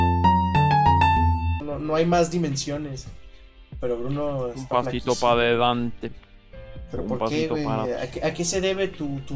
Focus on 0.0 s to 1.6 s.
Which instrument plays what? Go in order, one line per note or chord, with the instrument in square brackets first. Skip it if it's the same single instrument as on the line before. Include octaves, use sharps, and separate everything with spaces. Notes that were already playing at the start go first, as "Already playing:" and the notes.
Already playing: [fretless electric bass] F2 [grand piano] A5
[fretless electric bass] F#3 [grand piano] A#5
[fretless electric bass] D3 [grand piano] A5
[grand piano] G#5
[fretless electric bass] F2 [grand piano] A#5
[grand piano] A5
[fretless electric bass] E2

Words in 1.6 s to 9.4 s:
no, no hay más dimensiones. Pero Bruno Un está pasito flaquísimo. para adelante. ¿Pero un por qué, pasito güey? para- ¿A, qué, a qué se debe tu, tu